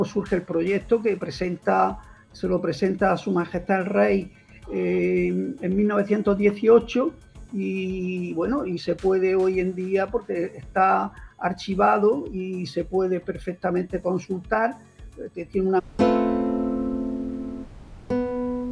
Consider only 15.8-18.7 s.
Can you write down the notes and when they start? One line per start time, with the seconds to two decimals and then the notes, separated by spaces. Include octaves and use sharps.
15.99 A3 C4 C#4 F4 B4 E5
18.10 B3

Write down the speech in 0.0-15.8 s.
surge el proyecto que presenta, se lo presenta a Su Majestad el Rey eh, en 1918 y bueno, y se puede hoy en día porque está archivado y se puede perfectamente consultar tiene una